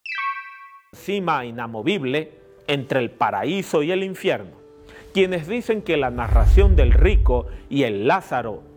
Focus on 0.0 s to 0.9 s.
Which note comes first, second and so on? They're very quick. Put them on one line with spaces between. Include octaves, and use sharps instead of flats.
E7 D7 B6 G6 C#6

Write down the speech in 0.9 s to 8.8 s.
cima inamovible entre el paraíso y el infierno. Quienes dicen que la narración del rico y el Lázaro